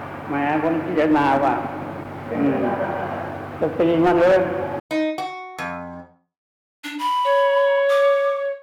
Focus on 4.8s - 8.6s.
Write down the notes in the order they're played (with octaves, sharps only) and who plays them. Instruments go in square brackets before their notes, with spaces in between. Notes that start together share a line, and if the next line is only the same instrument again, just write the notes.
[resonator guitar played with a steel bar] D#4
F#4
F2
[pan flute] D4
B5
[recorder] C#5
[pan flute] D6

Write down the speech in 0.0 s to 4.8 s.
แหมผมพิจารณาว่าอืมจะตีมันเลย